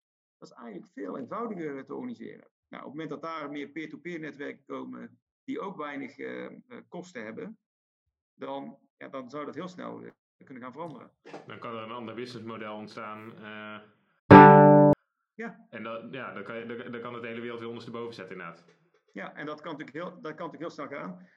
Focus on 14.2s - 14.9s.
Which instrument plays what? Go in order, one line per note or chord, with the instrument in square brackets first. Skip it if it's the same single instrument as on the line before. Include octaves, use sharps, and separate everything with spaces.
[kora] D3 G3 D4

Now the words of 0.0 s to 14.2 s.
Dat is eigenlijk veel eenvoudiger te organiseren. Nou, op het moment dat daar meer peer-to-peer netwerken komen die ook weinig uh, kosten hebben, dan, ja, dan zou dat heel snel kunnen gaan veranderen. Dan kan er een ander businessmodel ontstaan. Uh,